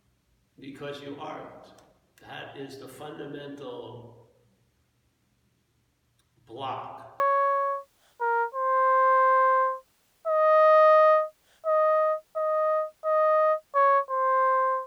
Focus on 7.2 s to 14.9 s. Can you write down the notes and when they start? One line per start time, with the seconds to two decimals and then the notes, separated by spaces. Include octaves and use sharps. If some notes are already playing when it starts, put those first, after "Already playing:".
Already playing: C#5
8.21 A#4
8.55 C5
10.28 D#5
11.67 D#5
12.37 D#5
13.05 D#5
13.75 C#5
14.10 C5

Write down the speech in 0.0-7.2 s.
because you aren't. That is the fundamental block.